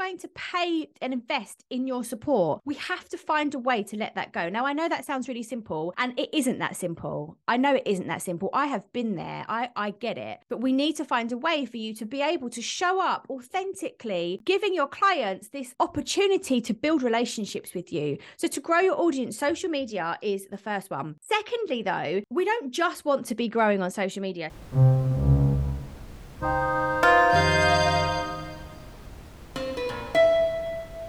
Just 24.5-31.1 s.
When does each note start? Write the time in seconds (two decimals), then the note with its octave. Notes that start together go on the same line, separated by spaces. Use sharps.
24.74 C3
25.16 C#2
26.42 C#2 D#4 C5 G5
27.03 F4 B4
27.33 F2 D#3 G4 D#5 F5 G6
29.56 C4
29.77 B4
29.89 A#2
30.15 E5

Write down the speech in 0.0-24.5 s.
going to pay and invest in your support, we have to find a way to let that go. Now, I know that sounds really simple, and it isn't that simple. I know it isn't that simple. I have been there, I, I get it, but we need to find a way for you to be able to show up authentically, giving your clients clients this opportunity to build relationships with you. So, to grow your audience, social media is the first one. Secondly, though, we don't just want to be growing on social media.